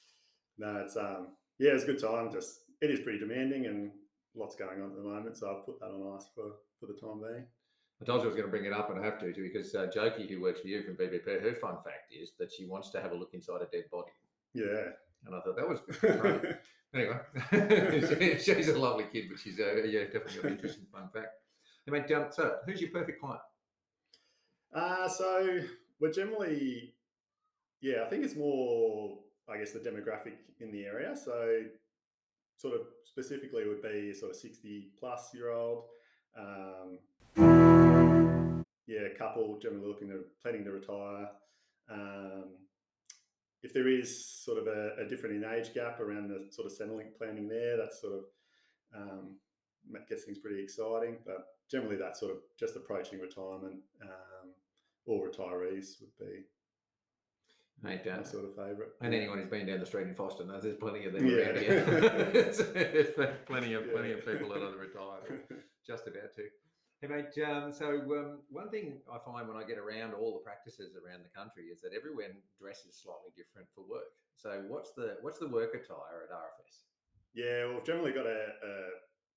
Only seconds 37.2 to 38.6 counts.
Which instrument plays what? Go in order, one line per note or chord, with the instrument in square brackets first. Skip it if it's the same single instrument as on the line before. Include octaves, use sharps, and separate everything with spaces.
[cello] E2 B2 [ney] E4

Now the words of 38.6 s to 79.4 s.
yeah, couple generally looking to planning to retire. Um, if there is sort of a, a different in age gap around the sort of Centrelink planning there, that's sort of um, gets things pretty exciting. But generally, that sort of just approaching retirement um, or retirees would be Mate, my sort of favourite. and anyone who's been down the street in Forster knows there's plenty of them Yeah. around here. there's plenty of plenty of people that are retired. just about to. Hey mate, um, so um, one thing I find when I get around all the practices around the country is that everyone dresses slightly different for work. So what's the what's the work attire at RFS? Yeah, well, we've generally got a,